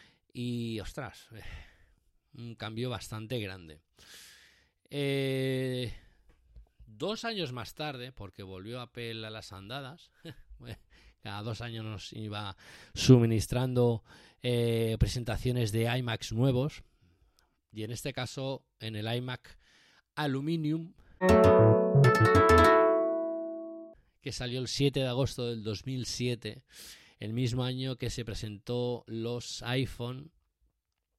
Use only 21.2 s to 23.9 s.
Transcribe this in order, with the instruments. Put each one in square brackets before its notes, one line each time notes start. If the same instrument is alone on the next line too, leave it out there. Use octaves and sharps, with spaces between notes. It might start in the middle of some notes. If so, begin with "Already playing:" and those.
Already playing: [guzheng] F#3
[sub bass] E2 [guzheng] A3
[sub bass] F#2 [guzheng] B3
[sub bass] A2
C#3
[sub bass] B2 [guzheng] A4
[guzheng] A4
[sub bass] A2
[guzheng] F#4
[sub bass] F#2 [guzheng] E4
[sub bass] E2 [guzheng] A4
[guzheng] E4
F#4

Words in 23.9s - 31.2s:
que salió el 7 de agosto del 2007, el mismo año que se presentó los iPhone,